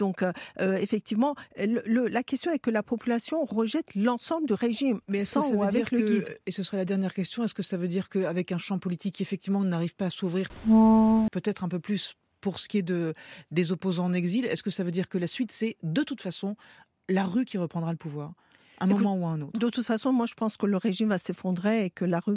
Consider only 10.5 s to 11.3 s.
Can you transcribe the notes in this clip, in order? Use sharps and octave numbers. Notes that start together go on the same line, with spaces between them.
A3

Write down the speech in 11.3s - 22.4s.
peut-être un peu plus pour ce qui est de, des opposants en exil, est-ce que ça veut dire que la suite, c'est de toute façon la rue qui reprendra le pouvoir un moment ou un autre? De toute façon, moi, je pense que le régime va s'effondrer et que la rue